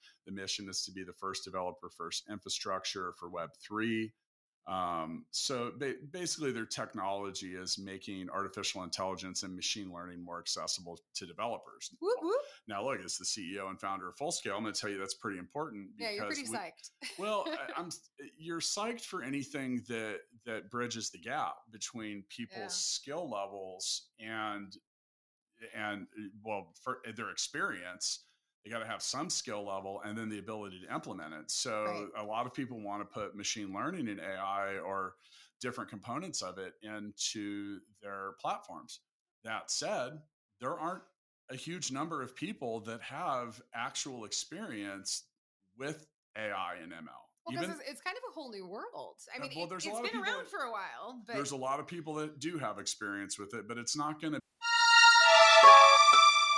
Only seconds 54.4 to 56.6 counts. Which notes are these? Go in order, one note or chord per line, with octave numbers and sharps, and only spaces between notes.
A#5 F6
E5 A5 D6
C#5 G#5 D6
E6